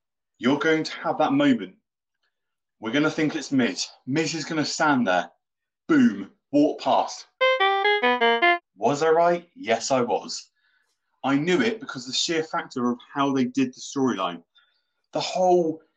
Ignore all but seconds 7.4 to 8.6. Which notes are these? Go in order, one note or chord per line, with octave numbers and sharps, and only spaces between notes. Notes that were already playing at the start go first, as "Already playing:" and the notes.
C5
G4
G#4
B3
A#3
F4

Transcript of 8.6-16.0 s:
Was I right? Yes, I was. I knew it because the sheer factor of how they did the storyline. The whole